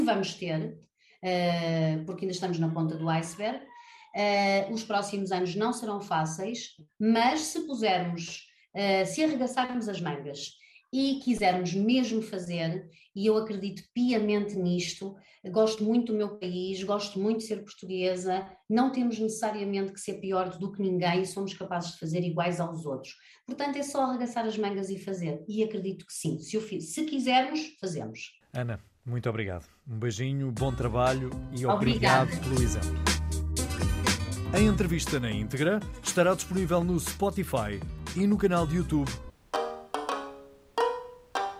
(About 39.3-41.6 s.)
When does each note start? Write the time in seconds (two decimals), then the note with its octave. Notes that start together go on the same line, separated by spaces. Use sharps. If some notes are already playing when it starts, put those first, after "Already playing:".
39.54 A#3 G4 D#5
39.94 D3
40.09 G#3 C#4
40.78 A#4 B4
41.35 G3 G4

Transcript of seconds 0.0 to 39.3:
vamos ter, porque ainda estamos na ponta do iceberg. os próximos anos não serão fáceis, mas se pusermos, se arregaçarmos as mangas e quisermos mesmo fazer, e eu acredito piamente nisto, gosto muito do meu país, gosto muito de ser portuguesa, não temos necessariamente que ser pior do que ninguém, somos capazes de fazer iguais aos outros. Portanto, é só arregaçar as mangas e fazer, e acredito que sim, se, fiz, se quisermos, fazemos. Ana, muito obrigado. Um beijinho, bom trabalho e obrigado Obrigada. pelo exemplo. A entrevista na íntegra estará disponível no Spotify e no canal de YouTube